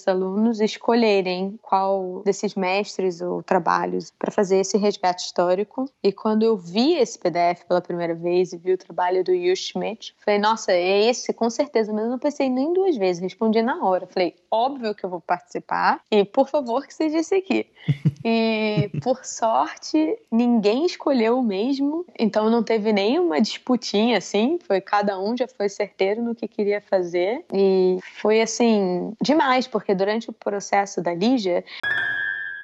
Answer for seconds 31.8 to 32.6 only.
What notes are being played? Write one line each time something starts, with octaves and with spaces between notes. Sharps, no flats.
G#6
A6
G6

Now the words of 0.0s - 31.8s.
alunos escolherem qual desses mestres ou trabalhos para fazer esse resgate histórico. E quando eu vi esse PDF pela primeira vez e vi o trabalho do Hugh Schmidt, falei, nossa, é esse, com certeza. Mas eu não pensei nem duas vezes, respondi na hora. Falei, óbvio que eu vou participar e por favor que seja esse aqui. e por sorte, ninguém escolheu o mesmo, então não teve nenhuma disputinha assim, foi cada um já foi certeiro no que queria fazer e foi assim demais, porque durante o processo da Lígia,